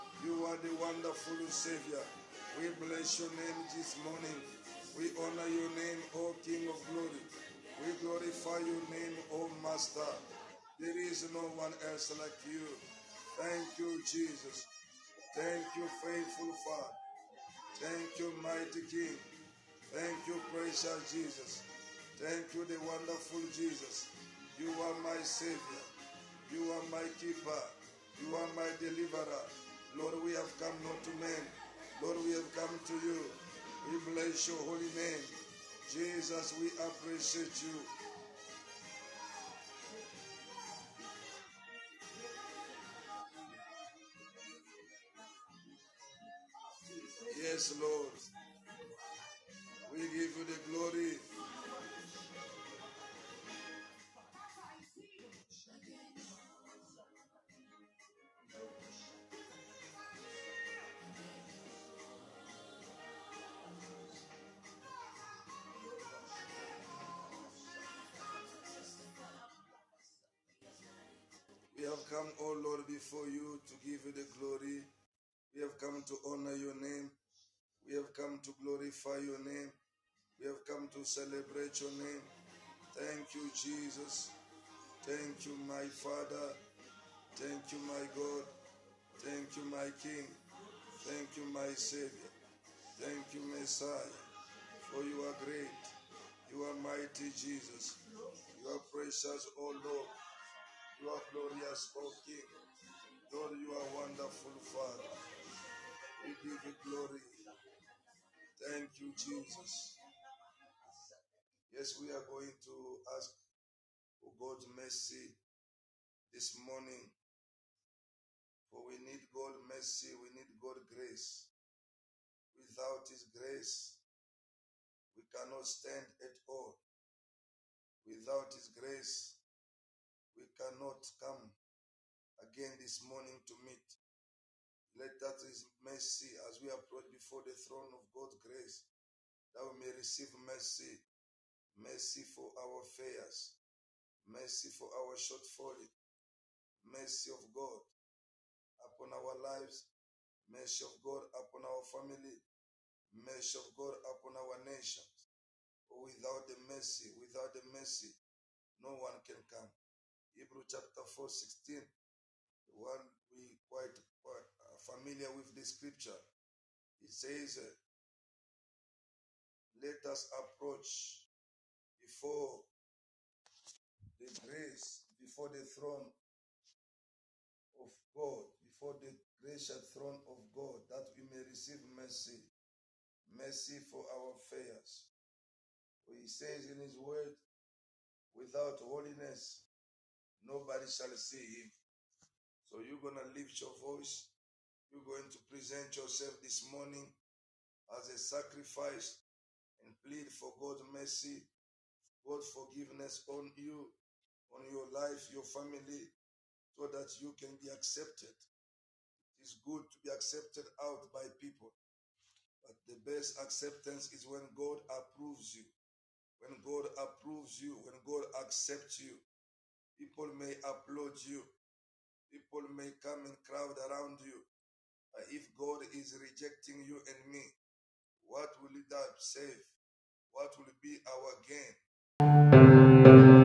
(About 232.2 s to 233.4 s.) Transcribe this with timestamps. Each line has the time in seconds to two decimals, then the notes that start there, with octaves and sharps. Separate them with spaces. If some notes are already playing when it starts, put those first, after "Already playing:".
Already playing: D3
232.52 C3
233.05 C3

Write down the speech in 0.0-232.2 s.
You are the wonderful Savior. We bless your name this morning. We honor your name, O King of glory. We glorify your name, O Master. There is no one else like you. Thank you, Jesus. Thank you, faithful Father. Thank you, mighty King. Thank you, precious Jesus. Thank you, the wonderful Jesus. You are my Savior. You are my keeper. You are my deliverer. Lord, we have come not to men. Lord, we have come to you. We bless your holy name. Jesus, we appreciate you. Yes, Lord. We give you the glory. We have come, O Lord, before you to give you the glory. We have come to honor your name. We have come to glorify your name. We have come to celebrate your name. Thank you, Jesus. Thank you, my Father. Thank you, my God. Thank you, my King. Thank you, my Savior. Thank you, Messiah. For you are great. You are mighty, Jesus. You are precious, O Lord. You are glorious, O King. Lord, you are wonderful, Father. We give you glory. Thank you, Jesus. Yes, we are going to ask for God's mercy this morning. For we need God's mercy, we need God's grace. Without His grace, we cannot stand at all. Without His grace, we cannot come again this morning to meet. Let that mercy as we approach before the throne of God's grace, that we may receive mercy, mercy for our affairs, mercy for our shortfalling, mercy of God upon our lives, mercy of God upon our family, mercy of God upon our nations. Without the mercy, without the mercy, no one can come. Hebrew chapter 4, 16, the one we quite, quite are familiar with the scripture. It says, uh, Let us approach before the grace, before the throne of God, before the gracious throne of God, that we may receive mercy, mercy for our affairs. He says in his word, without holiness, nobody shall see him. So you're going to lift your voice. You're going to present yourself this morning as a sacrifice and plead for God's mercy, God's forgiveness on you, on your life, your family, so that you can be accepted. It is good to be accepted out by people, but the best acceptance is when God approves you. When God approves you, when God accepts you, people may applaud you, people may come and crowd around you. But if God is rejecting you and me, what will that save? What will be our gain?